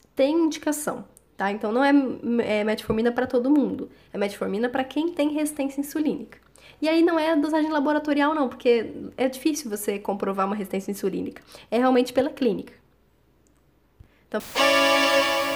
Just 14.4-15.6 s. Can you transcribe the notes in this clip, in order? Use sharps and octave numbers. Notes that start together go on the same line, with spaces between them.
C#4 E4 C#5 D5